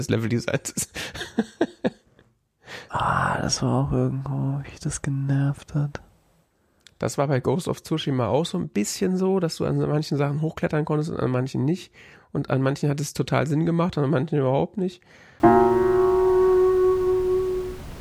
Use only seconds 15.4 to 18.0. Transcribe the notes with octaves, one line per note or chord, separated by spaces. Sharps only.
A#2 F#4